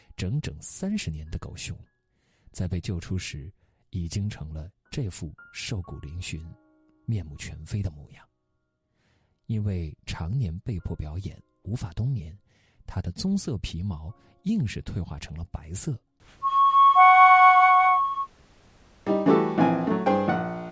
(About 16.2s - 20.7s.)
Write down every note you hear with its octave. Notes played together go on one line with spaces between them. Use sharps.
C#6
F#5
G3 D#4
E3 G3 A3 F#4 G4 A4
A#1 E3 C4 G#5
F#3 A3
G2 G#4 C5 G5
A#1 F#5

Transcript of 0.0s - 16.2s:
整整三十年的狗熊，在被救出时，已经成了这副瘦骨嶙峋、面目全非的模样。因为常年被迫表演，无法冬眠，它的棕色皮毛硬是退化成了白色，